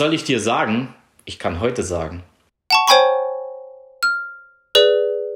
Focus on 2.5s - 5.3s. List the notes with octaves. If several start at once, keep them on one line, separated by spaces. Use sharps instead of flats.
F#5 A5 C#6
C5 C#5 G5 G#5 B5 C#6
F6
G#4 B4 D5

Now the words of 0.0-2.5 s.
soll ich dir sagen? Ich kann heute sagen,